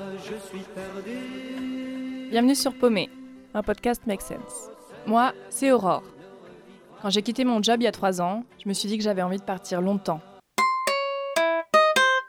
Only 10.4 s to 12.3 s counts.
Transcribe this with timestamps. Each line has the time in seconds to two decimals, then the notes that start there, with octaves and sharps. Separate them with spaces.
10.58 C6
10.87 C#5
11.36 E4
11.74 D#5
11.96 C5